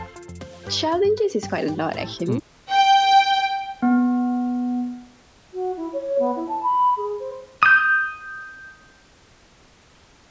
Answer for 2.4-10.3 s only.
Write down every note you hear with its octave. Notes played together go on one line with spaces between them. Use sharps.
G5
B3
F#4
E4
C#5
B3
E4
A5
B5
G#4
C5
D#6 G6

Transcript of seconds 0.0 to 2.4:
Challenges is quite a lot actually.